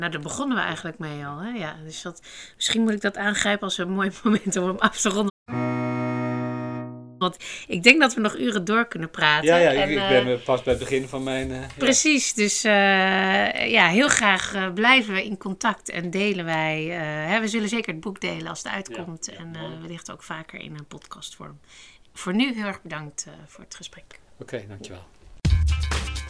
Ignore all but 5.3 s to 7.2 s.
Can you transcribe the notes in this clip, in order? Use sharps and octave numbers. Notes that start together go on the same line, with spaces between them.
B2 D#4